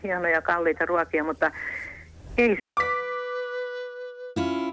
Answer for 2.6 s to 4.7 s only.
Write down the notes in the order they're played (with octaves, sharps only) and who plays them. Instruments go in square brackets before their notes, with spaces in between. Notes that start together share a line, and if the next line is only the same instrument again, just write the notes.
[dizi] B4 [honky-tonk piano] D6 B6
[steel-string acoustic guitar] C#4 E4 F4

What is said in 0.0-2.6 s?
hienoja kalliita ruokia, mutta ei